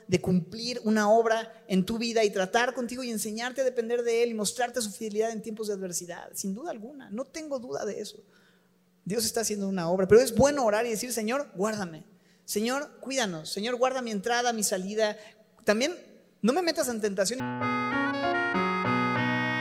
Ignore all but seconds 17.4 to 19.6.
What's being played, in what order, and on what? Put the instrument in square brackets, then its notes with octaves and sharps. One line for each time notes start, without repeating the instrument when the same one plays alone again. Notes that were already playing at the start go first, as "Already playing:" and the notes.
Already playing: [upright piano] B2
[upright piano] B2 [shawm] G#4
[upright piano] C#4 [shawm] A#4
[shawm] B4
C#5
[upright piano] F4
[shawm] A#4
[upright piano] F#3 [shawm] G#4
[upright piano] B2 [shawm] G#4
[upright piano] B2 [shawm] D#4